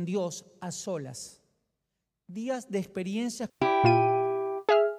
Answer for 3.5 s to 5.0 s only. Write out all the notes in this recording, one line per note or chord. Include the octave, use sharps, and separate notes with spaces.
E4 G4
A#2 F4 D#7
G#4 E5 F6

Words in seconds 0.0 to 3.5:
Dios a solas días de experiencias